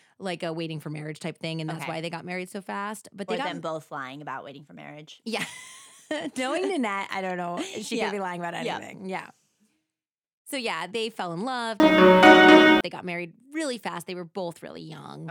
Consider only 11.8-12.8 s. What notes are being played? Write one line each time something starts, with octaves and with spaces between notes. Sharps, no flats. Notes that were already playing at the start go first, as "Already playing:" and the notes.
Already playing: F#3 D#4
F#3
D#4 F#5
D#4